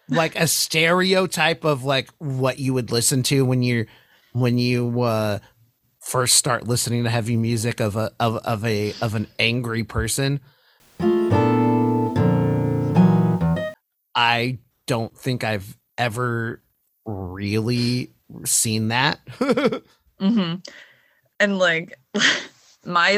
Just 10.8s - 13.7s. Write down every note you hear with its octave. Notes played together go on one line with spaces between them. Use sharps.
G#3 A3 F4
A#2 B3 D4 E4 A4
F2 A#2 D3
A#2 E3 F#3 D#4 B4 G#5
E2
D#5